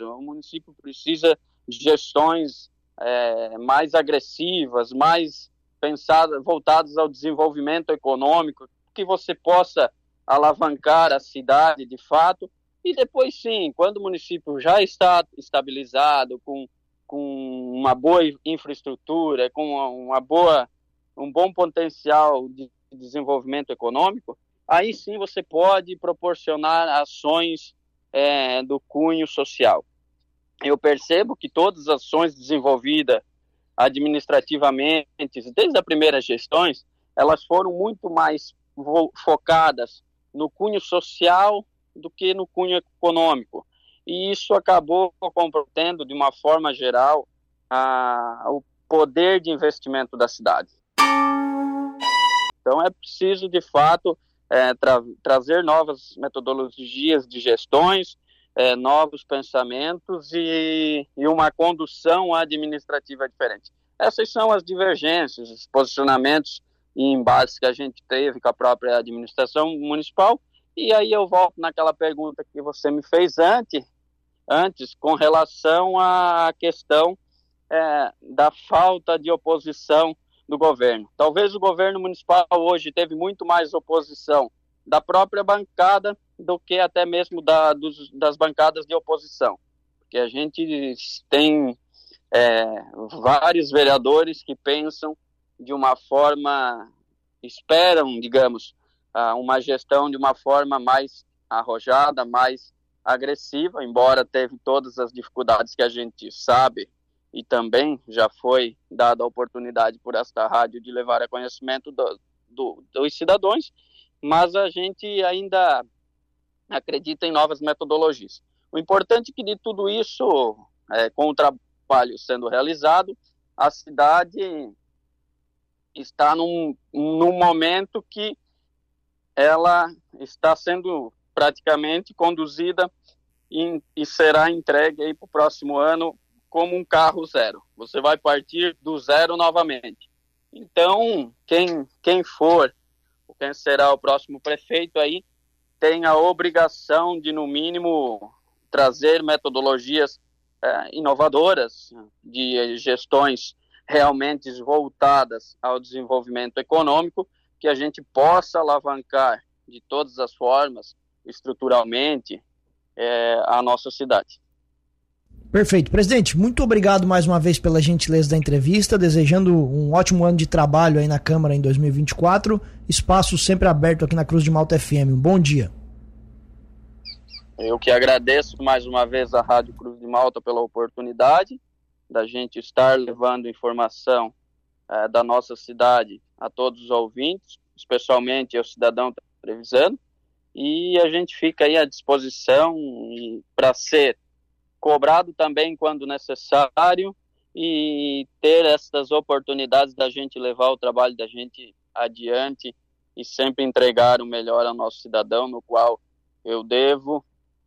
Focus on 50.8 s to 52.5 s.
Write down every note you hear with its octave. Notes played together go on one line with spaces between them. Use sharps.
C#4 A4 A#5 D6
B5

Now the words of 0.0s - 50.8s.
O município precisa de gestões é, mais agressivas, mais pensadas, voltadas ao desenvolvimento econômico, que você possa alavancar a cidade de fato, e depois sim, quando o município já está estabilizado, com, com uma boa infraestrutura, com uma, boa, um bom potencial de desenvolvimento econômico, aí sim você pode proporcionar ações é, do cunho social. Eu percebo que todas as ações desenvolvidas administrativamente, desde as primeiras gestões, elas foram muito mais focadas no cunho social do que no cunho econômico. E isso acabou comprometendo, de uma forma geral, a, o poder de investimento da cidade.